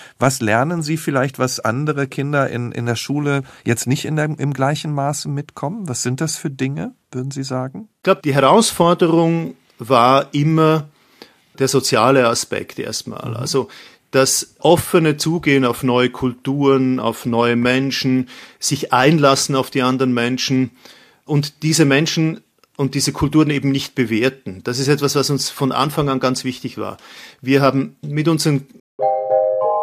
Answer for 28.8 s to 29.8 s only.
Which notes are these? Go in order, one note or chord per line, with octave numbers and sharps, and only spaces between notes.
G#4 C5 D#5 G5
G#4 C5 D#5 G5
A#4 D#5 G#5 C6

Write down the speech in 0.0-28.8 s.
was lernen Sie vielleicht, was andere Kinder in, in der Schule jetzt nicht in der, im gleichen Maße mitkommen? Was sind das für Dinge, würden Sie sagen? Ich glaube, die Herausforderung war immer der soziale Aspekt erstmal. Mhm. Also das offene Zugehen auf neue Kulturen, auf neue Menschen, sich einlassen auf die anderen Menschen und diese Menschen und diese Kulturen eben nicht bewerten. Das ist etwas, was uns von Anfang an ganz wichtig war. Wir haben mit unseren